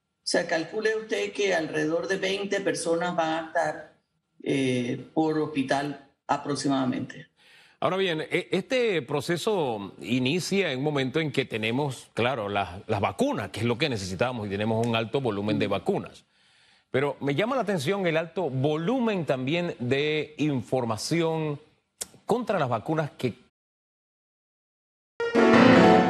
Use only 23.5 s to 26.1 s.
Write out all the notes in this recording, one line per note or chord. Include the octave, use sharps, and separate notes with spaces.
A#4
A#3 C#4 E4 F#4 A4
A#1 F#2 B2 D3 C4 B4
F3 F#3 A3 B3 E4
A4 F#5
F4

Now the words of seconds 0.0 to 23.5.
O sea, calcule usted que alrededor de 20 personas van a estar eh, por hospital aproximadamente. Ahora bien, e, este proceso inicia en un momento en que tenemos, claro, las, las vacunas, que es lo que necesitamos y tenemos un alto volumen de vacunas. Pero me llama la atención el alto volumen también de información contra las vacunas que